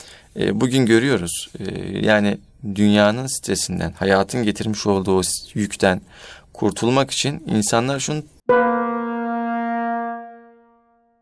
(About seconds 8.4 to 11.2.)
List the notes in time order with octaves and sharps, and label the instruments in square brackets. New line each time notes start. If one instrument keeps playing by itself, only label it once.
[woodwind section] A#3 [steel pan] B4